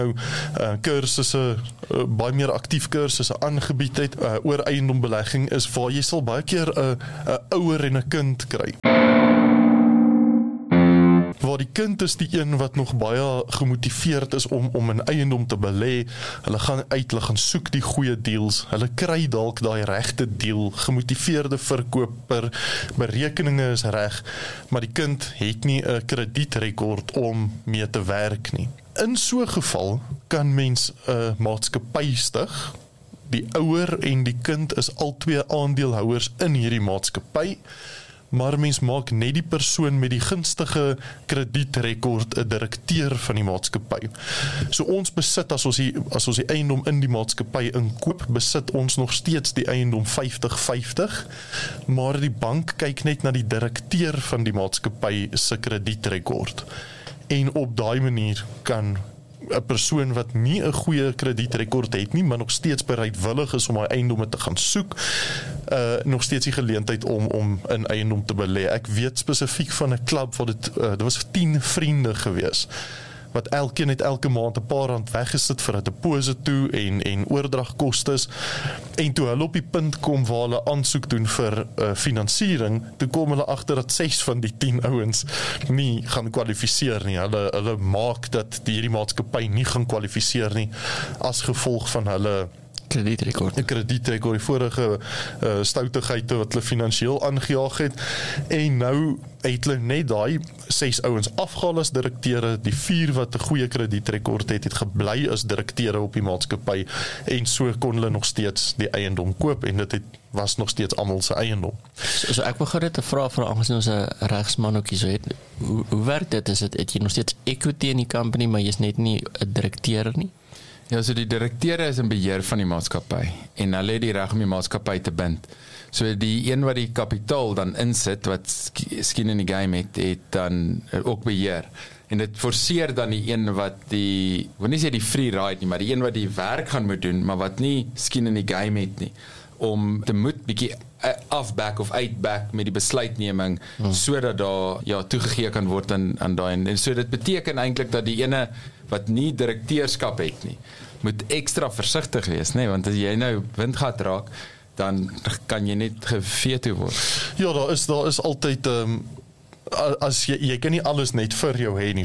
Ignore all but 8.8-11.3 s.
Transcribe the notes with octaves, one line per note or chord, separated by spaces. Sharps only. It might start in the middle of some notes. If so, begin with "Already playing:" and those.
A#3 B3 D4 C5 E5
F3 C4